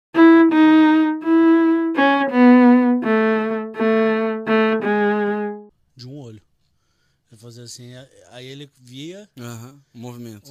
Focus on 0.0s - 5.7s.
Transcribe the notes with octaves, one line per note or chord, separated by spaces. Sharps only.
E4
D#4
E4
C#4
B3
A3
A3
A3
G#3